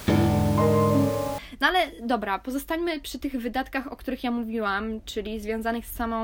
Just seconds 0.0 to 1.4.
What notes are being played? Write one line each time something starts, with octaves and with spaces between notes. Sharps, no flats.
E2 G#2 D3 D4
A#4 D#5 C6
C#4 D5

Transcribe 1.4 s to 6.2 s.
No ale dobra, pozostańmy przy tych wydatkach, o których ja mówiłam, czyli związanych z samą